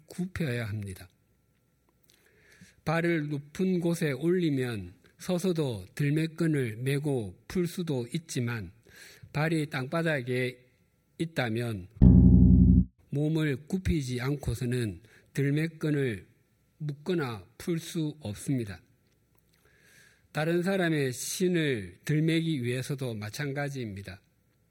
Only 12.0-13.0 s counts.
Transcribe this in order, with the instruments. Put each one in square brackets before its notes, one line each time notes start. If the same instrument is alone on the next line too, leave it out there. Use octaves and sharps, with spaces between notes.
[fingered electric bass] B1 F2